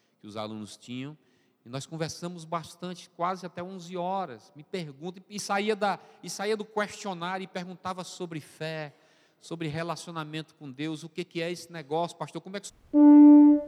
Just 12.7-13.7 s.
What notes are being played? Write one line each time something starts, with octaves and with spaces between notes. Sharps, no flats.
D4